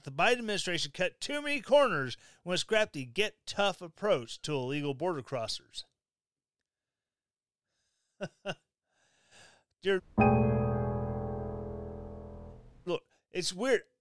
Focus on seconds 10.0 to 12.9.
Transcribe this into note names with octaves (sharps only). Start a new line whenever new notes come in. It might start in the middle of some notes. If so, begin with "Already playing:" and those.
E1 A2 A3 G#4 G5 D#7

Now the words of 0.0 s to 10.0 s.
the biden administration cut too many corners when it scrapped the get tough approach to illegal border crossers. Dear